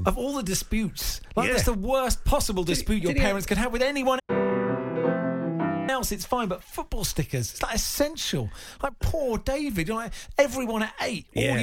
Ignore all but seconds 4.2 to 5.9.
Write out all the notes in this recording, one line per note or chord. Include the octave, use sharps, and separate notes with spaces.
C2 G3 B3
B2
C3
E3
B3
F3 A3 C4
C3
E3
G2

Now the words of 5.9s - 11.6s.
else. It's fine, but football stickers, it's like essential. Like poor David, like everyone at eight, all Yeah.